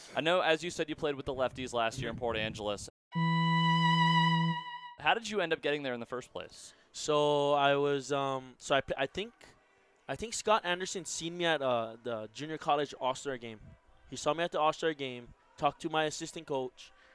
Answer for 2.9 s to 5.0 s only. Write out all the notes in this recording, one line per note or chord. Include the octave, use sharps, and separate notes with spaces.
E3 B5